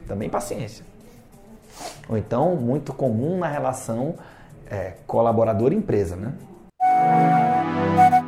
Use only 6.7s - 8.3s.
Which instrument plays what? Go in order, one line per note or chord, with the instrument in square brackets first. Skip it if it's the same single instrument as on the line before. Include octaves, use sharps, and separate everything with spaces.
[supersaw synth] C#3 E3 A#3 [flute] F#5
[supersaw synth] G2 E3 B3
[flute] F#5
F#5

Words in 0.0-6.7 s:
Também paciência. Ou então, muito comum na relação é, colaborador-empresa, né?